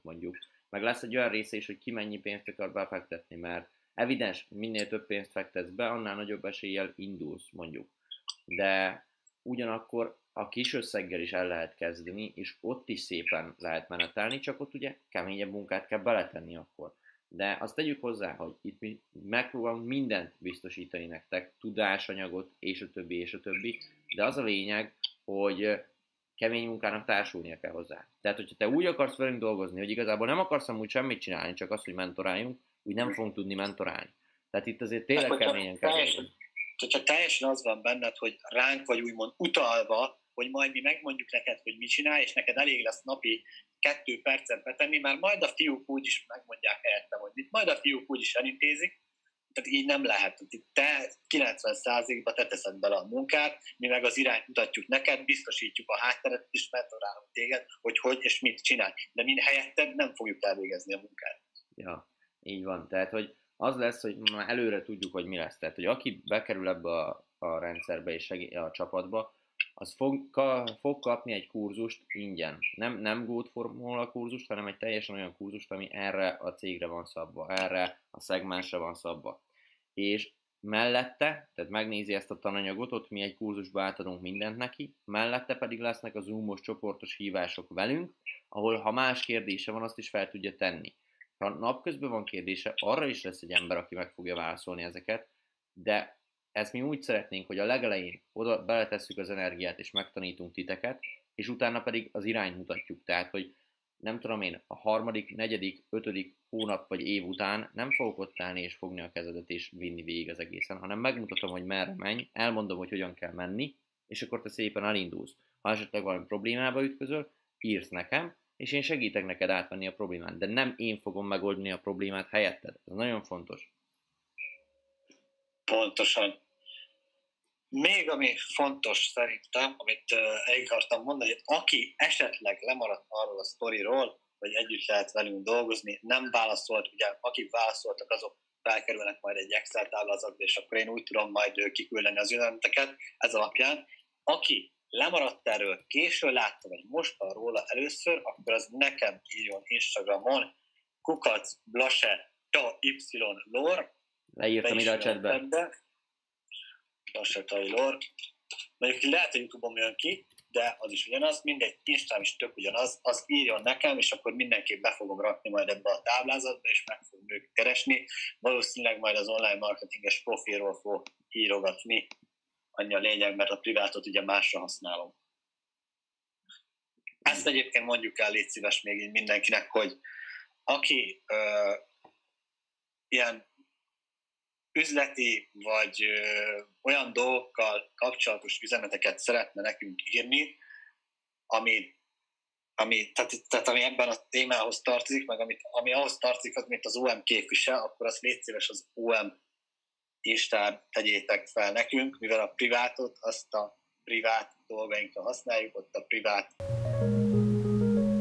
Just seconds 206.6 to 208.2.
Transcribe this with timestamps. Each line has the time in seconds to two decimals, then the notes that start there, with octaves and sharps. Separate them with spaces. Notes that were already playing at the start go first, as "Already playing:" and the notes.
Already playing: F#2 C#5
206.69 A#2
206.85 A#2 D#5
206.93 C#5
207.01 G#3 A#4
207.17 G#3
207.33 A#2 G#4
207.50 A#2
207.65 G#3 G#4
207.81 G#3 A#4
207.97 C#5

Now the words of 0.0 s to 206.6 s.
mondjuk. Meg lesz egy olyan része is, hogy ki mennyi pénzt akar befektetni, mert evidens, minél több pénzt fektetsz be, annál nagyobb eséllyel indulsz mondjuk. De ugyanakkor a kis összeggel is el lehet kezdeni, és ott is szépen lehet menetelni, csak ott ugye keményebb munkát kell beletenni akkor. De azt tegyük hozzá, hogy itt mi megpróbálunk mindent biztosítani nektek, tudásanyagot, és a többi, és a többi, de az a lényeg, hogy kemény munkának társulnia kell hozzá. Tehát, hogyha te úgy akarsz velünk dolgozni, hogy igazából nem akarsz amúgy semmit csinálni, csak azt, hogy mentoráljunk, úgy nem fogunk tudni mentorálni. Tehát itt azért tényleg keményen kell teljesen, Hogyha teljesen az van benned, hogy ránk vagy úgymond utalva, hogy majd mi megmondjuk neked, hogy mit csinálj, és neked elég lesz napi kettő percet betenni, mert majd a fiúk úgy is megmondják helyettem, hogy mit, majd a fiúk úgy is elintézik, tehát így nem lehet. Te 90%-ba te teszed bele a munkát, mi meg az irányt mutatjuk neked, biztosítjuk a hátteret, és mentorálunk téged, hogy hogy és mit csinál. De mi helyetted nem fogjuk elvégezni a munkát. Ja, így van. Tehát, hogy az lesz, hogy előre tudjuk, hogy mi lesz. Tehát, hogy aki bekerül ebbe a, a rendszerbe és segí- a csapatba, az fog, ka, fog kapni egy kurzust ingyen. Nem, nem Good Formula kurzust, hanem egy teljesen olyan kurzust, ami erre a cégre van szabva, erre a szegmensre van szabva. És mellette, tehát megnézi ezt a tananyagot, ott mi egy kurzusba átadunk mindent neki, mellette pedig lesznek a Zoomos csoportos hívások velünk, ahol ha más kérdése van, azt is fel tudja tenni. Ha napközben van kérdése, arra is lesz egy ember, aki meg fogja válaszolni ezeket, de ezt mi úgy szeretnénk, hogy a legelején oda beletesszük az energiát, és megtanítunk titeket, és utána pedig az irányt mutatjuk. Tehát, hogy nem tudom én, a harmadik, negyedik, ötödik hónap vagy év után nem fogok ott állni és fogni a kezedet és vinni végig az egészen, hanem megmutatom, hogy merre menj, elmondom, hogy hogyan kell menni, és akkor te szépen elindulsz. Ha esetleg valami problémába ütközöl, írsz nekem, és én segítek neked átvenni a problémát, de nem én fogom megoldani a problémát helyetted. Ez nagyon fontos. Pontosan. Még ami fontos szerintem, amit el akartam mondani, hogy aki esetleg lemaradt arról a sztoriról, hogy együtt lehet velünk dolgozni, nem válaszolt, ugye akik válaszoltak, azok felkerülnek majd egy Excel táblázatba, és akkor én úgy tudom majd kiküldeni az üzeneteket ez alapján. Aki lemaradt erről, késő látta, vagy most van róla először, akkor az nekem írjon Instagramon, kukac, blase, ta, y, lor. Leírtam ide a chatbe. Blase, lor. Mondjuk lehet, hogy Youtube-on jön ki, de az is ugyanaz, mindegy, Instán is tök ugyanaz, az írjon nekem, és akkor mindenképp be fogom rakni majd ebbe a táblázatba, és meg fogom őket keresni. Valószínűleg majd az online marketinges profilról fog írogatni, annyi a lényeg, mert a privátot ugye másra használom. Ezt egyébként mondjuk el, légy szíves még így mindenkinek, hogy aki ö, ilyen üzleti vagy ö, olyan dolgokkal kapcsolatos üzeneteket szeretne nekünk írni, ami, ami, tehát, tehát ami ebben a témához tartozik, meg amit, ami ahhoz tartozik, az, mint az OM képvisel, akkor azt légy szíves az OM Instán tegyétek fel nekünk, mivel a privátot azt a privát dolgainkra használjuk, ott a privát